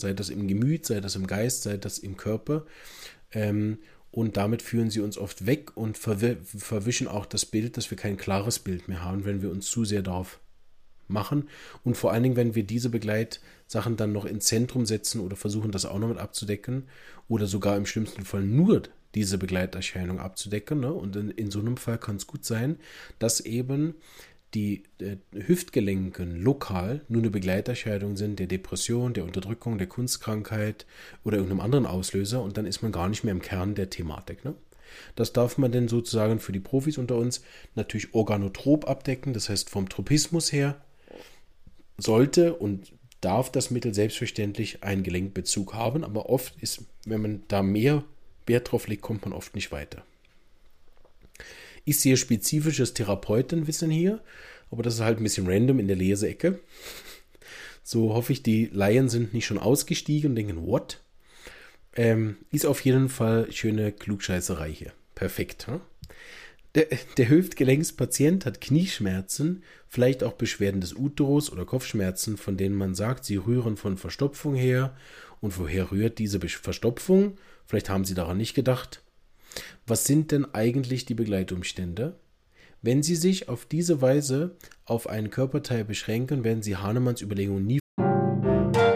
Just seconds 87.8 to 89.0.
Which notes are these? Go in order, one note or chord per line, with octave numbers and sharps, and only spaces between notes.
A2 C#3 F#3 G3 F4 G4
C2 C3 F3
G2 A#4 F5 A5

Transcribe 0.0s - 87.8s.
Sei das im Gemüt, sei das im Geist, sei das im Körper. Ähm, und damit führen sie uns oft weg und verwischen auch das Bild, dass wir kein klares Bild mehr haben, wenn wir uns zu sehr darauf machen. Und vor allen Dingen, wenn wir diese Begleitsachen dann noch ins Zentrum setzen oder versuchen, das auch noch mit abzudecken oder sogar im schlimmsten Fall nur diese Begleiterscheinung abzudecken. Ne? Und in, in, so einem Fall kann es gut sein, dass eben die äh, Hüftgelenken lokal nur eine Begleiterscheinung sind der Depression, der Unterdrückung, der Kunstkrankheit oder irgendeinem anderen Auslöser und dann ist man gar nicht mehr im Kern der Thematik. Ne? Das darf man denn sozusagen für die Profis unter uns natürlich organotrop abdecken, das heißt vom Tropismus her sollte und darf das Mittel selbstverständlich einen Gelenkbezug haben, aber oft ist, wenn man da mehr Wert drauf legt, kommt man oft nicht weiter. Ich sehe spezifisches Therapeutenwissen hier, aber das ist halt ein bisschen random in der Leseecke. So hoffe ich, die Laien sind nicht schon ausgestiegen und denken, what? Ähm, ist auf jeden Fall schöne Klugscheißerei hier. Perfekt. Hm? Der, Hüftgelenkspatient hat Knieschmerzen, vielleicht auch Beschwerden des Uterus oder Kopfschmerzen, von denen man sagt, sie rühren von Verstopfung her. Und woher rührt diese Verstopfung? Vielleicht haben Sie daran nicht gedacht. Was sind denn eigentlich die Begleitumstände? Wenn Sie sich auf diese Weise auf einen Körperteil beschränken, werden Sie Hahnemanns Überlegungen nie